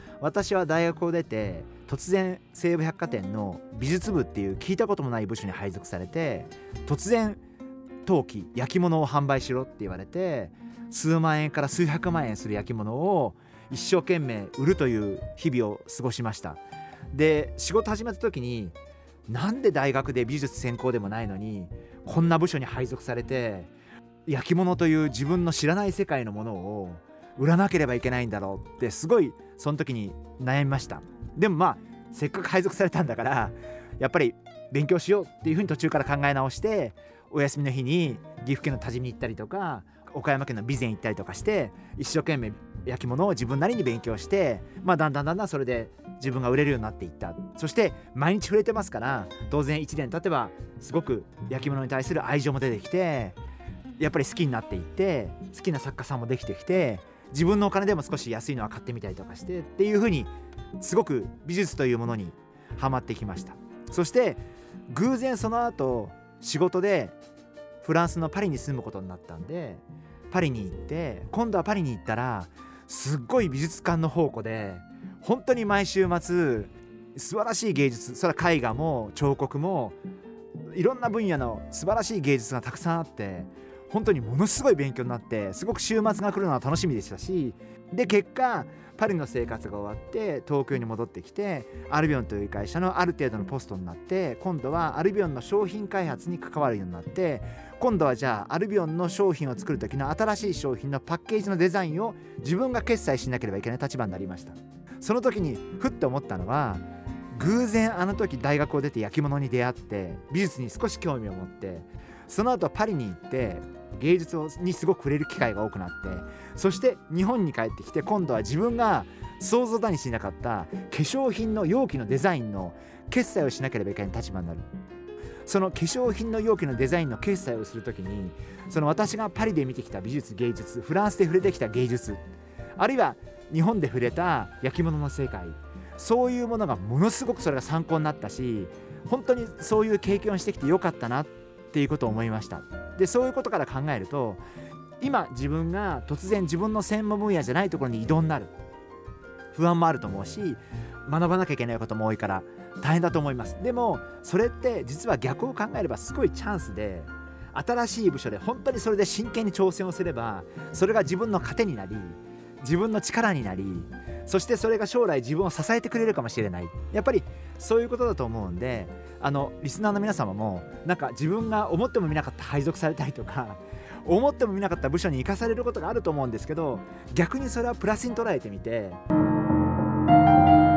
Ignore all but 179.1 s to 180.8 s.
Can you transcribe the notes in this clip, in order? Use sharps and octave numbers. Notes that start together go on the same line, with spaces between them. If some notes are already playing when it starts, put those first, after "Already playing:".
Already playing: F1 F2 D#3 D#5
F1
F1
F1
D#3 F5
G5
F1
F5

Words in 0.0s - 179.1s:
私は大学を出て突然西武百貨店の美術部っていう聞いたこともない部署に配属されて突然陶器焼き物を販売しろって言われて数万円から数百万円する焼き物を一生懸命売るという日々を過ごしました。で仕事始めた時になんで大学で美術専攻でもないのにこんな部署に配属されて焼き物という自分の知らない世界のものを売らなければいけないんだろうってすごいその時に悩みました。でもまあせっかく配属されたんだからやっぱり勉強しようっていうふうに途中から考え直してお休みの日に岐阜県の多治見に行ったりとか岡山県の備前行ったりとかして一生懸命焼き物を自分なりに勉強してまあだんだんだんだんそれで自分が売れるようになっていった。そして毎日触れてますから当然1年経てば すごく焼き物に対する愛情も出てきてやっぱり好きになっていって好きな作家さんもできてきて自分のお金でも少し安いのは買ってみたりとかしてっていう風にすごく美術というものにハマってきました。そして偶然その後仕事でフランスのパリに住むことになったんでパリに行って今度はパリに行ったらすっごい美術館の宝庫で本当に毎週末素晴らしい芸術それは絵画も彫刻もいろんな分野の素晴らしい芸術がたくさんあって本当にものすごい勉強になってすごく週末が来るのは楽しみでしたしで結果パリの生活が終わって東京に戻ってきてアルビオンという会社のある程度のポストになって今度はアルビオンの商品開発に関わるようになって今度はじゃあアルビオンの商品を作る時の新しい商品のパッケージのデザインを自分が決済しなければいけない立場になりました。その時にふっと思ったのは偶然あの時大学を出て焼き物に出会って美術に少し興味を持ってその後パリに行って芸術にすごく触れる機会が多くなってそして日本に帰ってきて今度は自分が想像だにしなかった化粧品の容器のデザインの決済をしなければいけない立場になる。その化粧品の容器のデザインの決済をする時にその私がパリで見てきた美術芸術フランスで触れてきた芸術あるいは日本で触れた焼き物の世界そういうものがものすごくそれが参考になったし本当にそういう経験をしてきてよかったなってっていうことを思いました。でそういうことから考えると今自分が突然自分の専門分野じゃないところに異動になる。不安もあると思うし学ばなきゃいけないことも多いから大変だと思います。でもそれって実は逆を考えればすごいチャンスで新しい部署で本当にそれで真剣に挑戦をすればそれが自分の糧になり自分の力になりそしてそれが将来自分を支えてくれるかもしれない。やっぱりそういうことだと思うんであのリスナーの皆様もなんか自分が思ってもみなかった配属されたりとか思ってもみなかった部署に生かされることがあると思うんですけど逆にそれはプラスに捉えてみて